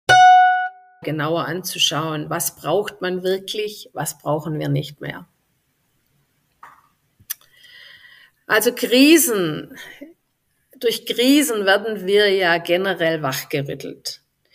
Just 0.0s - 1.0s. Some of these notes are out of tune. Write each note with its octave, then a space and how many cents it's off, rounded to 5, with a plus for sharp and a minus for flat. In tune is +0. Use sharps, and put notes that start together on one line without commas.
F#5 -10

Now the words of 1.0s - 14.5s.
genauer anzuschauen. Was braucht man wirklich? Was brauchen wir nicht mehr? Also Krisen. Durch Krisen werden wir ja generell wachgerüttelt.